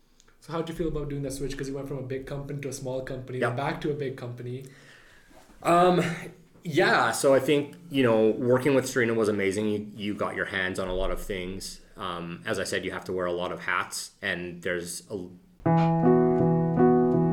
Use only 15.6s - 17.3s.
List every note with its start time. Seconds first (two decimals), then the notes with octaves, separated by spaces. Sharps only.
15.66 E3
16.03 B3 F#4
16.40 E3
16.77 B3 F#4
17.14 E3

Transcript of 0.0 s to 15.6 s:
So how'd you feel about doing that switch? Because you went from a big company to a small company, then back to a big company. Um, yeah, so I think you know working with Sarina was amazing. You, you got your hands on a lot of things. Um, as I said, you have to wear a lot of hats, and there's a,